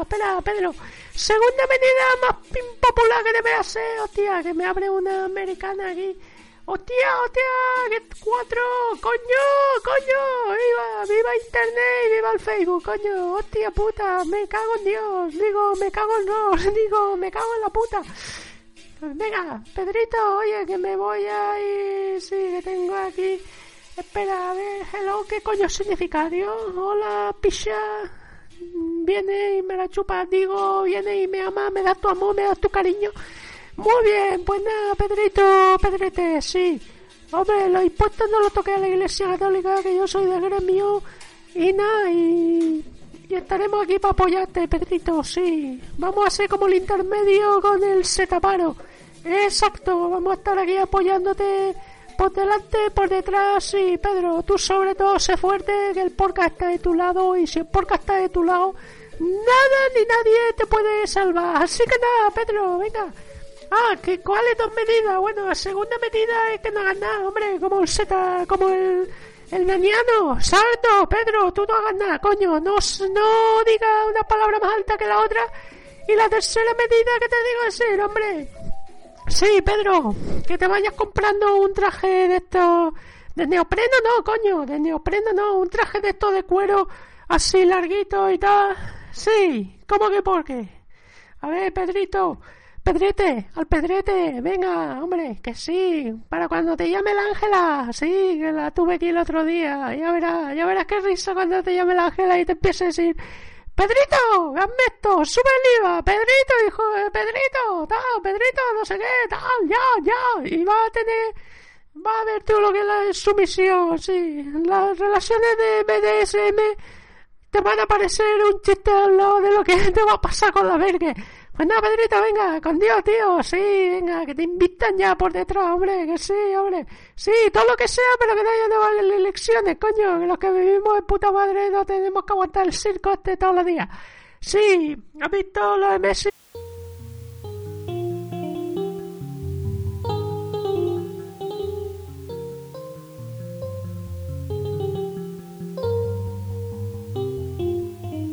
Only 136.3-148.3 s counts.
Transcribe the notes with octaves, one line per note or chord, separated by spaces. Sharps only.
F2 A#4
F2
A#2
A#2
G2 G#4
D#3
A#2 F4
F3
F3 F4
D#4
F3 F4
F3 G4
F3
C#3
F2
G#2
G#2
A#4
D#3 G#4
D#3
D#3 G#4
G4
G#2 F4
G4
F3
F3
D#3 G4
G#4
F2 G4
F2
C#3
F3 A#4
F3
D#3 C5
D#3
A#2
F3
G2 C5
F3
F2
C#3
G2 G#4
G#4
D#3
G4
F3 G4
F3
F3
F3
C5
G2 A#4
G2
G2
G2
G#2
G#2
C3 G4
F2
G#2 F4
G#2
G2 F4
D#4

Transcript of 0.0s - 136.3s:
Espera, Pedro. Segunda medida más impopular que debe hacer, hostia, que me abre una americana aquí. Hostia, hostia, que cuatro, coño, coño, viva, viva internet viva el Facebook, coño, hostia puta, me cago en Dios, digo, me cago en Dios, digo, me cago en la puta. Venga, Pedrito, oye, que me voy a ir. Sí, que tengo aquí. Espera, a ver, hello, ¿qué coño significa? Dios, hola, picha. Viene y me la chupa, digo, viene y me ama, me da tu amor, me da tu cariño. Muy bien, pues nada, Pedrito, Pedrete, sí. Hombre, los impuestos no los toqué a la iglesia católica, que yo soy de gremio. Y nada, y y estaremos aquí para apoyarte, Pedrito, sí. Vamos a ser como el intermedio con el setaparo. Exacto, vamos a estar aquí apoyándote por delante, por detrás, sí, Pedro. Tú sobre todo sé fuerte, que el porca está de tu lado y si el porca está de tu lado, nada ni nadie te puede salvar. Así que nada, Pedro, venga. Ah, ¿qué, ¿cuáles dos medidas? Bueno, la segunda medida es que no hagas nada, hombre, como el Z, como el, el naniano. Salto, Pedro, tú no hagas nada, coño. No, no digas una palabra más alta que la otra. Y la tercera medida que te digo es ir, hombre. Sí, Pedro, que te vayas comprando un traje de estos... De neopreno no, coño, de neopreno no, un traje de estos de cuero así larguito y tal. Sí, ¿cómo que por qué? A ver, Pedrito, Pedrete, al Pedrete, venga, hombre, que sí, para cuando te llame la Ángela, sí, que la tuve aquí el otro día, ya verás, ya verás qué risa cuando te llame la Ángela y te empiece a decir, Pedrito, hazme sube el IVA, Pedrito, hijo de Pedrito, tal, Pedrito, no sé qué, tal, ya, ya, y va a tener, va a ver tú lo que es la sumisión, sí, las relaciones de BDSM te van a parecer un chiste al lado de lo que te va a pasar con la verga. Pues nada, Pedrito, venga, con Dios, tío, sí, venga, que te invitan ya por detrás, hombre, que sí, hombre. Sí, todo lo que sea, pero que no haya nuevas elecciones, coño, que los que vivimos en puta madre no tenemos que aguantar el circo este todos los días. Sí, ¿has visto lo de Messi?